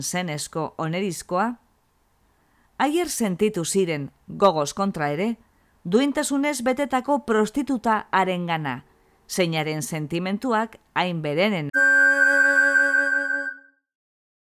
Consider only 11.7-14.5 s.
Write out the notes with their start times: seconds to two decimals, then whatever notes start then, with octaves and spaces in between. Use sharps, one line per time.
11.75 C#4 F#6 G6